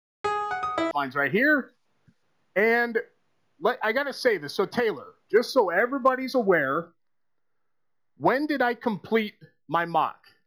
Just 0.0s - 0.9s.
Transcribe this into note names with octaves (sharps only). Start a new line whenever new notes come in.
G#4
F#5
D#6
E4